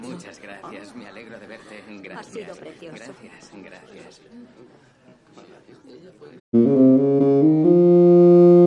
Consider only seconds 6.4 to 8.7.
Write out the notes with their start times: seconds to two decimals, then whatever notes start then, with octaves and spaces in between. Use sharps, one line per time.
6.53 A#2
6.66 C#3
6.76 C3
6.97 C#3
7.20 C#3
7.42 D#3
7.64 F3